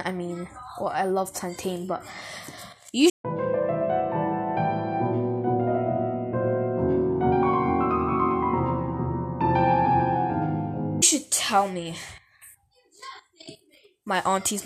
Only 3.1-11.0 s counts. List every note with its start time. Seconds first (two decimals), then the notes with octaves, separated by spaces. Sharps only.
3.24 A2 E3 G3 B4
3.39 C5
3.54 D5
3.69 A2 E3 G3 E5
3.90 F#5
4.12 A2 E3 G3 A5
4.56 A2 E3 G3 G5
5.00 A#2 F#3 B3
5.44 A#2 F#3 B3 F#5
5.60 F5
5.67 D#5
5.74 E5
5.88 A#2 F#3 B3
6.32 A#2 F#3 B3 C5
6.77 E2 C#3 F#3 A#3
7.21 E2 C#3 F#3 A#3 F#5
7.32 G5
7.43 C#6
7.53 C6
7.65 E2 C#3 F#3 A#3
7.80 E6
7.91 D#6
7.99 D6
8.08 E2 C#3 F#3 A#3 C#6
8.19 C6
8.31 C6
8.42 B5
8.52 E2 C3 F3 A#5
8.98 E2 C3 F3
9.41 E2 C3 F3 A5
9.55 G5
9.66 G#5
9.71 G5
9.85 E2 C3 F3 G#5
10.00 G5
10.15 F#5
10.30 G#2 D#3 G#3 B3 F5
10.73 G#2 D#3 G#3 B3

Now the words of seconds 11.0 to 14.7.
should tell me. My auntie's